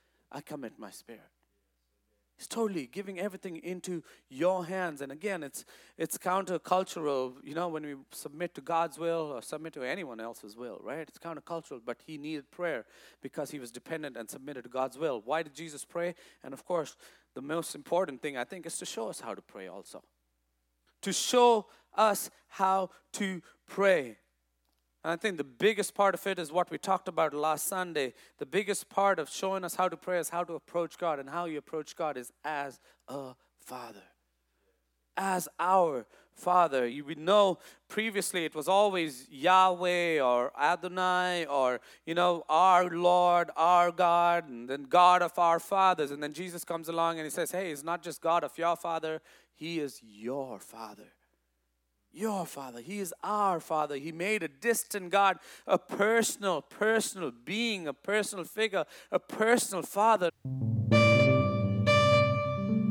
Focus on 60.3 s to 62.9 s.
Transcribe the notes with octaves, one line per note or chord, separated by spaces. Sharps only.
C3
A2
G2
A2 D5
C3
C3
G2
A2
G2
A2
C3 D5
C3
A2
C3
G3
A3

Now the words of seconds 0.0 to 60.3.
I commit my spirit. He's totally giving everything into your hands. And again, it's it's countercultural, you know, when we submit to God's will or submit to anyone else's will, right? It's countercultural, but he needed prayer because he was dependent and submitted to God's will. Why did Jesus pray? And of course, the most important thing I think is to show us how to pray also. To show us how to pray. And I think the biggest part of it is what we talked about last Sunday. The biggest part of showing us how to pray is how to approach God. And how you approach God is as a father. As our Father. You would know previously it was always Yahweh or Adonai or, you know, our Lord, our God, and then God of our fathers. And then Jesus comes along and he says, hey, he's not just God of your father, he is your Father your Father. He is our Father. He made a distant God a personal, personal being, a personal figure, a personal Father,